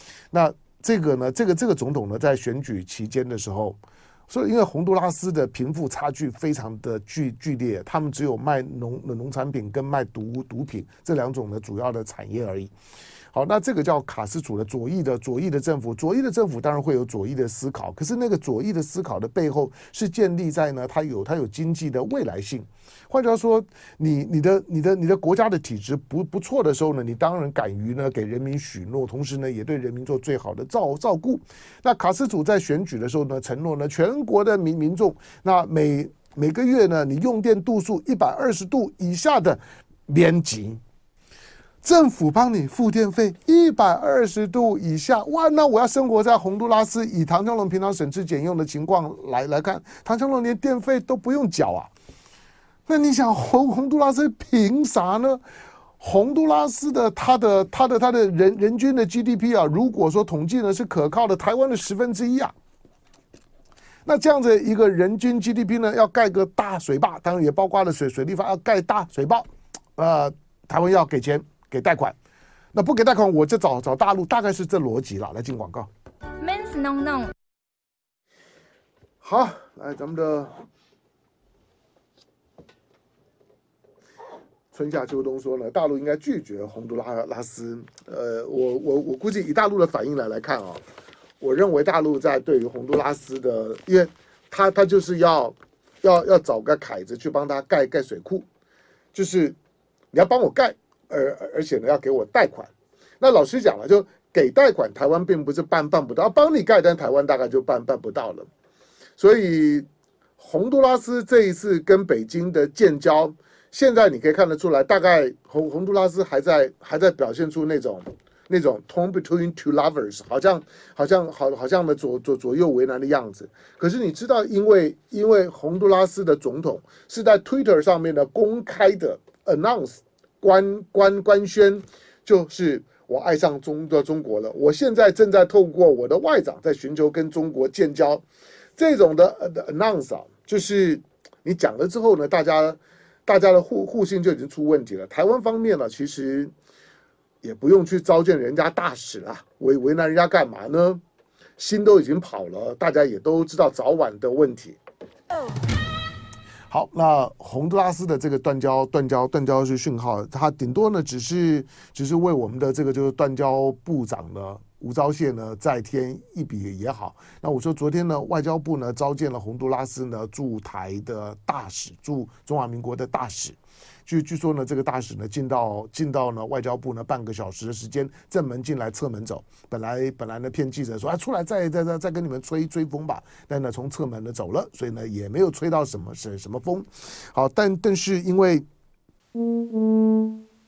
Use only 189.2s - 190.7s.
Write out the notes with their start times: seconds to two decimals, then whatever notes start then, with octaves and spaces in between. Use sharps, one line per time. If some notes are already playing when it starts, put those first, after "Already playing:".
189.35 A#3
189.72 A3